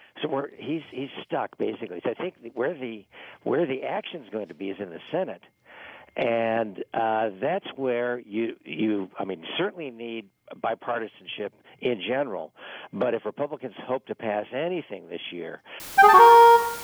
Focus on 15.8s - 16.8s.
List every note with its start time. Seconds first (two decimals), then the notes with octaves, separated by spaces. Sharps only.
15.98 G5
16.03 G#4
16.08 A5
16.14 F#4
16.19 A#4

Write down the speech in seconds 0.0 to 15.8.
so we're, he's he's stuck basically. So I think where the where the action is going to be is in the Senate, and uh, that's where you you I mean certainly need bipartisanship in general. But if Republicans hope to pass anything this year,